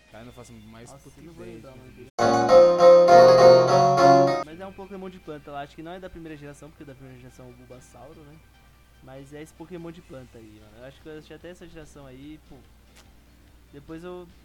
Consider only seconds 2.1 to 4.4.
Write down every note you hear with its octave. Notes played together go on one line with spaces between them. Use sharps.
A#2 G#3 C#4 F#5
F#5
F3 C4 D#4
F3 C4 D#4
C3 F3 A#3 D#4 F4
F#4
G#4
C3 F3 A#3 D#4 F#4
C#3 F#3 C#4
C#3 F#3 C#4 F4
D#4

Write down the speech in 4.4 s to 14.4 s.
Mas é um Pokémon de planta lá, acho que não é da primeira geração, porque da primeira geração é o Bulbasauro, né? Mas é esse Pokémon de planta aí, mano. Eu acho que eu assisti até essa geração aí, pô. Depois eu